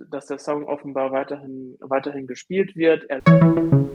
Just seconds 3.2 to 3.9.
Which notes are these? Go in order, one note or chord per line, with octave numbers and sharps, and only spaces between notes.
E3 C#5
E3
E3
C#3